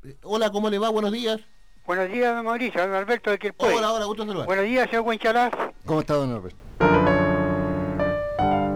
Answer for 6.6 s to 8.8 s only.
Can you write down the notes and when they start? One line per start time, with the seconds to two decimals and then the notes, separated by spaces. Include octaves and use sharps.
6.80 F#2 D3 F3 A#4
6.94 B4
7.07 C#5
7.99 D5
8.38 G2 D3 G3 F#5
8.51 F5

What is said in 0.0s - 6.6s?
hola, ¿cómo le va? Buenos días. Buenos días, Mauricio, Alberto de Quilpue. Hola, hola, gusto saludar. Buenos días, señor Huinchalaf. ¿Cómo está, don Alberto?